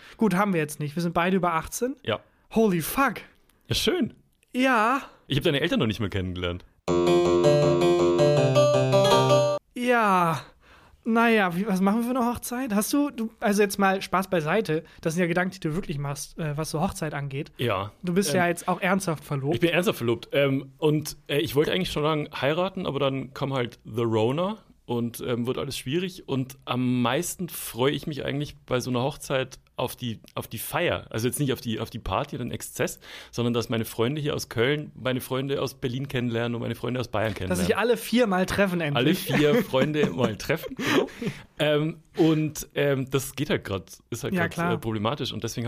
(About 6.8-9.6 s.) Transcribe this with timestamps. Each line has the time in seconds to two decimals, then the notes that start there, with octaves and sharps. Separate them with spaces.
6.88 F2
7.07 F3
7.25 F2
7.44 D3
7.62 F2
7.81 F3
7.99 F2
8.19 D3
8.37 C3
8.55 D4
8.74 C3
8.93 G3
9.05 G#4
9.11 C3 G4 A#4
9.30 D4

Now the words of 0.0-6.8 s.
Gut, haben wir jetzt nicht. Wir sind beide über 18. ja. Holy fuck. Ja, schön. Ja, Ich habe deine Eltern noch nicht mal kennengelernt.